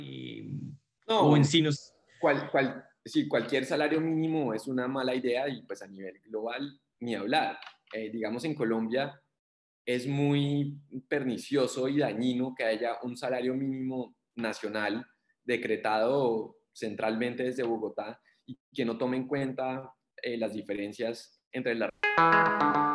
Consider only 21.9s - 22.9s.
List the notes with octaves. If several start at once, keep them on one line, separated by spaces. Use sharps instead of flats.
G#4
E3
G#3
G#3
D3
D3